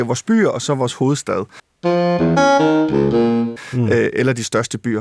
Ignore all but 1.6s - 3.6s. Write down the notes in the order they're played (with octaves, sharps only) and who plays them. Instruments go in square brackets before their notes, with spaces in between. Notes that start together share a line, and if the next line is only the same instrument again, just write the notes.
[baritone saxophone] F3
E2
C#4
D#3
C#2
A#2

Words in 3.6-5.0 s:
mm. øh, eller de største byer.